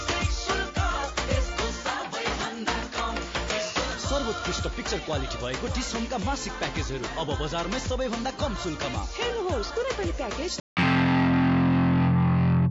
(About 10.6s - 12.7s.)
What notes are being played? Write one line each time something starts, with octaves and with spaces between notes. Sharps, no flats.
F2 C3